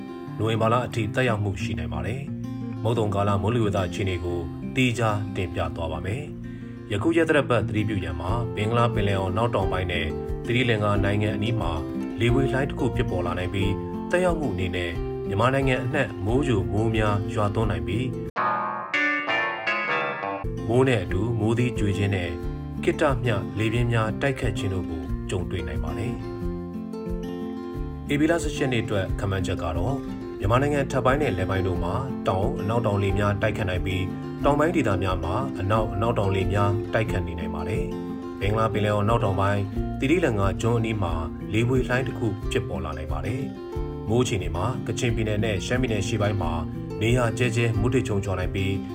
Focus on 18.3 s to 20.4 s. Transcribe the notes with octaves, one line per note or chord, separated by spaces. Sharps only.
E2 G#2 B2 F3 F#3
D4 F#4 C#5
E2 A2 A3 F4 A#4
G#3 E4 F4 C5 C#5 E5
C#2 D#3 G3 E4 G#5 A5
G2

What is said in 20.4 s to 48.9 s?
မိုးနဲ့အတူမိုးသီးကြွေခြင်းနဲ့ကိတ္တမြလေပြင်းများတိုက်ခတ်ခြင်းတို့ကိုကြုံတွေ့နိုင်ပါတယ်။ ဧပြီလ16နေ့အတွက်ခန့်မှန်းချက်ကတော့ မြန်မာနိုင်ငံထပ်ပိုင်းနဲ့လယ်ပိုင်းတို့မှာတောင်အနောက်တောင်လေများတိုက်ခတ်နိုင်ပြီးတောင်ပိုင်းဒေသများမှာအနောက်အနောက်တောင်လေများတိုက်ခတ်နေနိုင်ပါတယ်။ဘင်္ဂလားပင်လယ်အော်နောက်တောင်ပိုင်းတိရိလင်္ကာကျွန်းအနီးမှာလေပွေလှိုင်းတစ်ခုဖြစ်ပေါ်လာနိုင်ပါတယ်။မိုးချိန်တွေမှာကချင်ပြည်နယ်နဲ့ရှမ်းပြည်နယ်ရှေ့ပိုင်းမှာနေရာကျဲကျဲမိုးတိတ်ချုံချွာနိုင်ပြီး